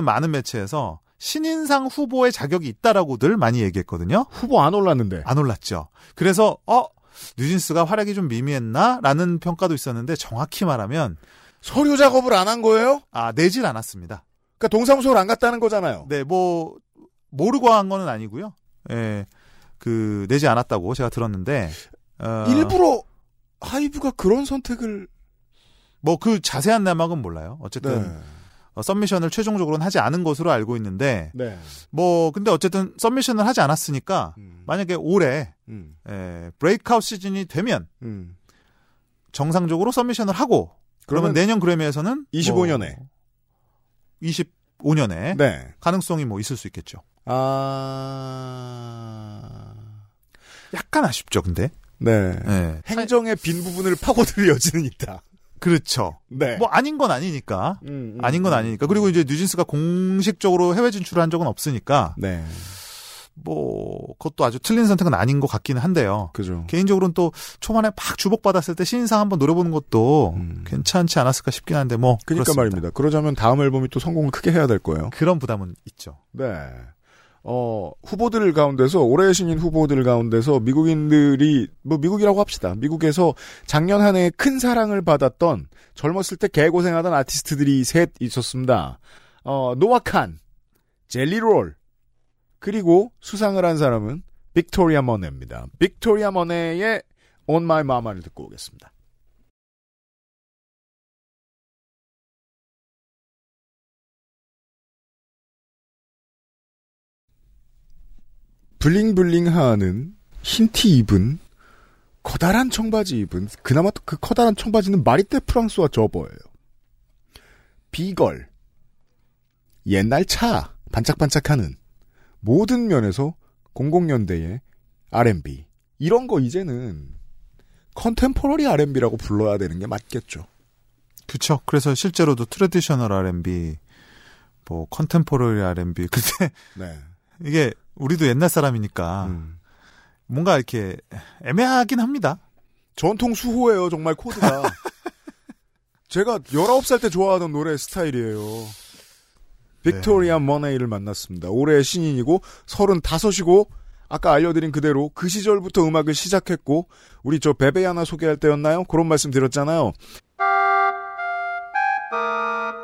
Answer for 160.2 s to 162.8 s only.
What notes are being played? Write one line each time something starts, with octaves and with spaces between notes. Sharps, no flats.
G4 F5
F5
G5 G#5
A3 A#4 D6 D#6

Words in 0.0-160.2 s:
많은 매체에서 신인상 후보의 자격이 있다라고들 많이 얘기했거든요. 후보 안 올랐는데. 안 올랐죠. 그래서 어 뉴진스가 활약이 좀 미미했나라는 평가도 있었는데 정확히 말하면 서류 작업을 안한 거예요? 아 내질 않았습니다. 그러니까 동사무소를 안 갔다는 거잖아요. 네, 뭐 모르고 한 거는 아니고요. 예, 그 내지 않았다고 제가 들었는데 어, 일부러 하이브가 그런 선택을 뭐그 자세한 내막은 몰라요. 어쨌든 네. 어, 썸미션을 최종적으로는 하지 않은 것으로 알고 있는데 네. 뭐 근데 어쨌든 썸미션을 하지 않았으니까 음. 만약에 올해 음. 에, 브레이크아웃 시즌이 되면 음. 정상적으로 썸미션을 하고 그러면 그러면 내년 그래미에서는 25년에. 25년에 네. 가능성이 뭐 있을 수 있겠죠. 아. 약간 아쉽죠, 근데. 네. 예. 행정의 빈 부분을 파고들 여지는 있다. 그렇죠. 네. 뭐 아닌 건 아니니까. 음, 음, 아닌 건 음. 아니니까. 그리고 이제 뉴진스가 공식적으로 해외 진출을 한 적은 없으니까 네. 뭐 그것도 아주 틀린 선택은 아닌 것 같기는 한데요. 그죠. 개인적으로는 또 초반에 막 주목받았을 때 신인상 한번 노려보는 것도 음. 괜찮지 않았을까 싶긴 한데 뭐 그러니까 그렇습니다. 말입니다. 그러자면 다음 앨범이 또 성공을 크게 해야 될 거예요. 그런 부담은 있죠. 네. 어, 후보들 가운데서, 올해 신인 후보들 가운데서 미국인들이, 뭐 미국이라고 합시다. 미국에서 작년 한해큰 사랑을 받았던 젊었을 때 개고생하던 아티스트들이 셋 있었습니다. 어, 노아 칸, 젤리롤, 그리고 수상을 한 사람은 빅토리아 모네입니다. 빅토리아 모네의 On My Mama를 듣고 오겠습니다. bling bling하는 흰티 입은 커다란 청바지 입은 그나마 또그 커다란 청바지는 마리떼 프랑소와 저버예요. B-girl 옛날 차 반짝반짝하는 모든 면에서 00년대의 R&B 이런 거 이제는 contemporary R&B라고 불러야 되는 게 맞겠죠. 그쵸. 그래서 실제로도 traditional R&B, 뭐 contemporary R&B 그때 네. 이게 우리도 옛날 사람이니까 음. 뭔가 이렇게 애매하긴 합니다. 전통 수호예요, 정말 코드가. 제가 19살 때 좋아하던 노래 스타일이에요. 빅토리아 모네이를 만났습니다. 올해 신인이고 35이고 아까 알려드린 그대로 그 시절부터 음악을 시작했고 우리 저 베베야나 소개할 때였나요? 그런 말씀 드렸잖아요.